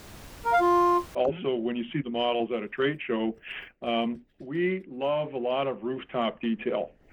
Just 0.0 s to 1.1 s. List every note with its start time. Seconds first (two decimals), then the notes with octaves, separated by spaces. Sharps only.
0.45 A#4
0.53 F5
0.61 F4